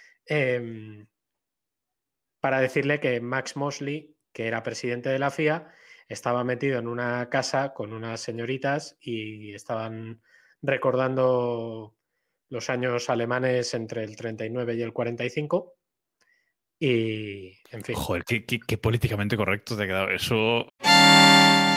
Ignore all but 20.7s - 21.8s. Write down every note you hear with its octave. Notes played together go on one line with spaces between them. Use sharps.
D#3 G3 C#4 F5 A5